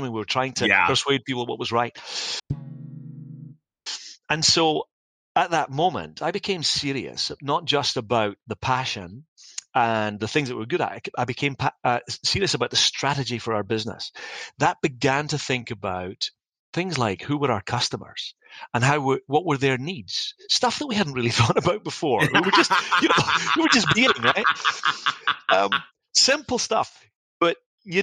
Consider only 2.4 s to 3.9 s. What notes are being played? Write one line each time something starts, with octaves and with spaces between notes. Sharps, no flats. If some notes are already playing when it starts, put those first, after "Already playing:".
C3 D#3 E3 A#3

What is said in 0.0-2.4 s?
and we were trying to yeah. persuade people what was right.